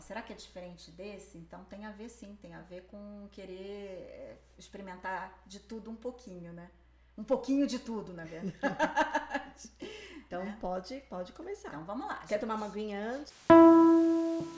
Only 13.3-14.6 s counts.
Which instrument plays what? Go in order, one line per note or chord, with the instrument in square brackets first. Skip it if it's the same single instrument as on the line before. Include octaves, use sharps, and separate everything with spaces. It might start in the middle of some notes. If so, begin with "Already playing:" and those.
[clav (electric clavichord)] E4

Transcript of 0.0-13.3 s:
Será que é diferente desse? Então tem a ver sim, tem a ver com querer eh, experimentar de tudo um pouquinho, né? Um pouquinho de tudo, na verdade. Então né? pode, pode começar. Então vamos lá. Quer gente. tomar uma aguinha antes?